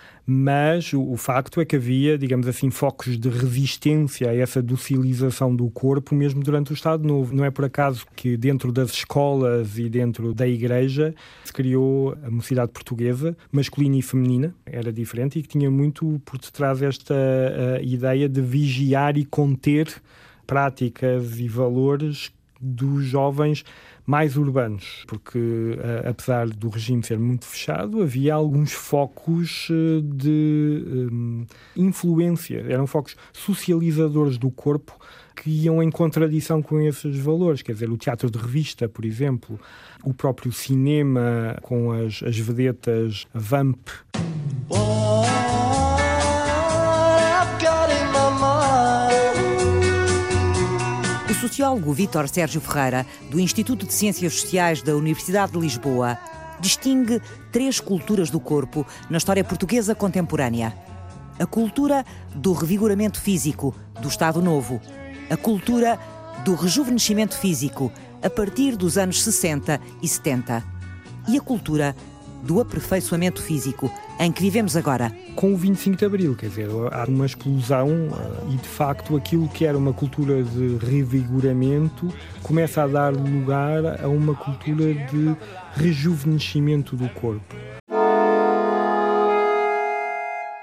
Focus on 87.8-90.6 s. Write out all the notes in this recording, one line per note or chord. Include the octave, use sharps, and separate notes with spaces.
G#3 B3 D4 F4 A4 E5 F#5 A#5
G#4
F5 G#5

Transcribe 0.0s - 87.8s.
Mas o, o, facto é que havia, digamos assim, focos de resistência a essa docilização do corpo mesmo durante o Estado Novo. Não é por acaso que dentro das escolas e dentro da igreja se criou a mocidade portuguesa, masculina e feminina, era diferente e que tinha muito por detrás esta ideia de vigiar e conter práticas e valores dos jovens mais urbanos, porque uh, apesar do regime ser muito fechado, havia alguns focos uh, de um, influência, eram focos socializadores do corpo que iam em contradição com esses valores, quer dizer, o teatro de revista, por exemplo, o próprio cinema com as, as vedetas Vamp. Oh. Sociólogo Vítor Sérgio Ferreira, do Instituto de Ciências Sociais da Universidade de Lisboa, distingue três culturas do corpo na história portuguesa contemporânea. A cultura do revigoramento físico, do Estado Novo. A cultura do rejuvenescimento físico, a partir dos anos 60 e 70. E a cultura do aperfeiçoamento físico, em que vivemos agora. Com o 25 de Abril, quer dizer, há uma explosão eh, e de facto aquilo que era uma cultura de revigoramento começa a dar lugar a uma cultura de rejuvenescimento do corpo.